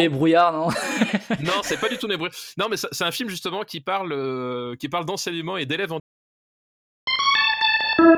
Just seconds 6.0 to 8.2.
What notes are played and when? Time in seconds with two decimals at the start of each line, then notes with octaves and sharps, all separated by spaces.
7.07 C6
7.19 C#6
7.35 A5
7.61 A5
7.81 A5
7.99 E4